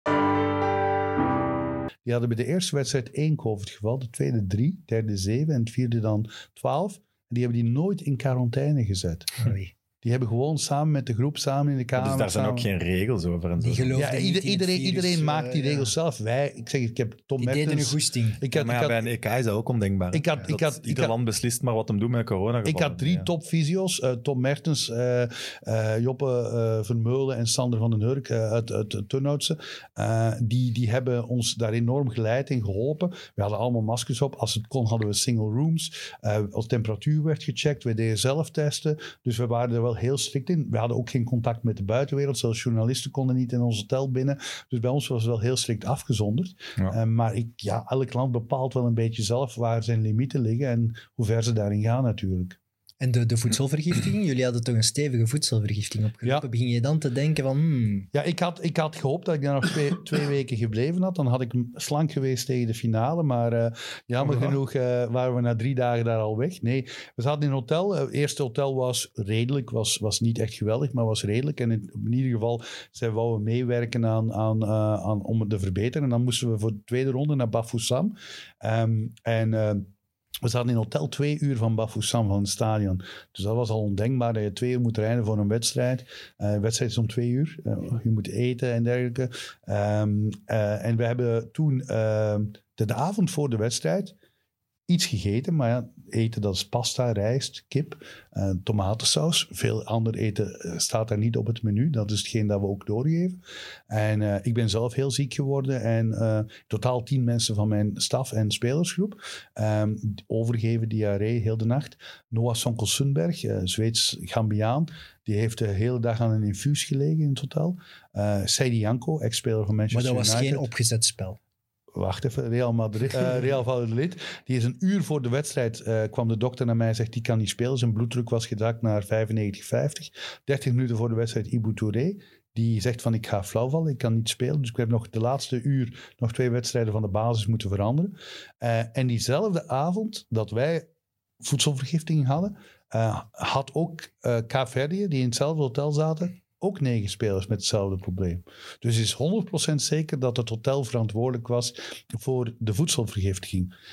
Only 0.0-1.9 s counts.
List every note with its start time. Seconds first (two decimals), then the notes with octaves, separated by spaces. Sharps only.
0.06 G2 D3 G3 D5
0.35 A4
0.62 G4
1.17 E2 C3 E3 G3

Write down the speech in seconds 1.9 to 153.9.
Die hadden bij de eerste wedstrijd één COVID-geval, de tweede drie, derde zeven en het vierde dan 12. En die hebben die nooit in quarantaine gezet. Oei. Die hebben gewoon samen met de groep, samen in de kamer. dus daar zijn ook geen regels over. En zo. Die geloofden ja, niet ieder- in het iedereen, virus, iedereen eh, maakt die ja. regels zelf. Wij, ik zeg, ik heb Tom Die deden een Mertens... goesting. Ik had, maar ja, ik bij een EK is dat ook ondenkbaar. Ik had- ik had- ik ieder had- land beslist maar wat hem doet met corona. ik had drie ja. topvisio's. eh, Tom Mertens, eh, eh, Joppe eh, Vermeulen en Sander van den Hurk eh, uit, uit het Turnhoutse. Eh, die, die hebben ons daar enorm geleid en geholpen. We hadden allemaal maskers op. Als het kon hadden we single rooms. Eh als temperatuur werd gecheckt. We deden zelf testen. Dus we waren er wel heel strikt in. We hadden ook geen contact met de buitenwereld. Zelfs journalisten konden niet in ons hotel binnen. Dus bij ons was het wel heel strikt afgezonderd. Ja. Eh, maar ik, ja, elk land bepaalt wel een beetje zelf waar zijn limieten liggen en hoe ver ze daarin gaan natuurlijk. En de, de voedselvergiftiging? Jullie hadden toch een stevige voedselvergiftiging opgelopen? Ja. Begin je dan te denken van... hmm, Ja, ik had, ik had gehoopt dat ik daar nog twee, twee weken gebleven had. Dan had ik slank geweest tegen de finale. Maar eh, jammer Oh, genoeg eh, waren we na drie dagen daar al weg. Nee, we zaten in een hotel. Eh, Het eerste hotel was redelijk. Was, was niet echt geweldig, maar was redelijk. En in, in ieder geval, zij wouden meewerken aan, aan, aan, om het te verbeteren. En dan moesten we voor de tweede ronde naar Bafoussam. Ehm, en... we zaten in hotel twee uur van Bafoussam, van het stadion. Dus dat was al ondenkbaar dat je twee uur moet rijden voor een wedstrijd. Een wedstrijd is om twee uur. Eh, je moet eten en dergelijke. Ehm, eh, en we hebben toen ehm, de avond voor de wedstrijd iets gegeten. Maar ja, eten dat is pasta, rijst, kip, eh, tomatensaus. Veel ander eten eh, staat daar niet op het menu. Dat is hetgeen dat we ook doorgeven. En eh, ik ben zelf heel ziek geworden. En eh, totaal tien mensen van mijn staf en spelersgroep ehm, overgeven diarree heel de nacht. Noah Sonkel Sundberg, Zweeds Gambiaan, die heeft de hele dag aan een infuus gelegen in het hotel. Uh, Seidi Janko, ex-speler van Maar Manchester dat was United. geen opgezet spel. Wacht even, Real, Madrid, eh, Real Valladolid. Die is een uur voor de wedstrijd, eh, kwam de dokter naar mij en zegt, die kan niet spelen. Zijn bloeddruk was gezakt naar 95, 50. 30 minuten voor de wedstrijd, Ibu Touré. Die zegt van, ik ga flauwvallen, ik kan niet spelen. Dus ik heb nog de laatste uur nog twee wedstrijden van de basis moeten veranderen. Eh, en diezelfde avond dat wij voedselvergiftiging hadden, uh, had ook uh, Kaapverdië, die in hetzelfde hotel zaten, ook negen spelers met hetzelfde probleem. Dus is 100% zeker dat het hotel verantwoordelijk was voor de voedselvergiftiging.